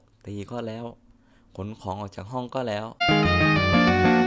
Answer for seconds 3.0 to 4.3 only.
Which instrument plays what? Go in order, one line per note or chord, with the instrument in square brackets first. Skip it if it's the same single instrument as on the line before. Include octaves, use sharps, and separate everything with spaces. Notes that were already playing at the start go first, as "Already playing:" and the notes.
Already playing: [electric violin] F5
[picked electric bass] D#3 G#3
[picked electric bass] F2 [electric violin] D#5
[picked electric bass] D#3 G#3
[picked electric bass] F#2 [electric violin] D5
[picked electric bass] F3 A#3 D4
[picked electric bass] F#2 [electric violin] F#4
[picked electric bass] F3 A#3 D4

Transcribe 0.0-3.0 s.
ตีก็แล้วขนของออกจากห้องก็แล้ว